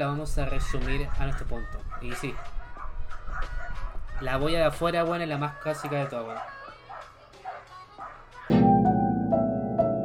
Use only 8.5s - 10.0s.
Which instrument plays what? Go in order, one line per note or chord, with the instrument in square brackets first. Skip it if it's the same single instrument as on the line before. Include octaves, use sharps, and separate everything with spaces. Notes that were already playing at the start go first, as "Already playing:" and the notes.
Already playing: [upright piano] C2 A#2 F3 G#3 B3 G5
F#5
E5
E5